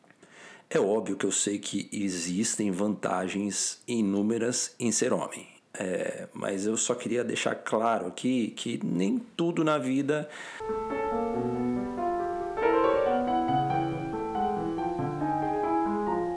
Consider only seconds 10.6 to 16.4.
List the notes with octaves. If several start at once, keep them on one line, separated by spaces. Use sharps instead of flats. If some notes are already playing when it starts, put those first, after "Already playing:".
Already playing: A4
A3
C#4 A4
A#3
B2
B3
G3
F4
G4
G4
A4
E4 A#4
C5
G4 C#5
D5
B3 F#5
E4 F#5
C#3 F#5
E3 G5
E3
A3
G#3 F#5
E3
F3 G5
D3
D#4 G#5
G5
G#4 G5
G#5
E4 G#5
G#3
F3 A#5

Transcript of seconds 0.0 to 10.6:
É óbvio que eu sei que existem vantagens inúmeras em ser homem. É, mas eu só queria deixar claro aqui que nem tudo na vida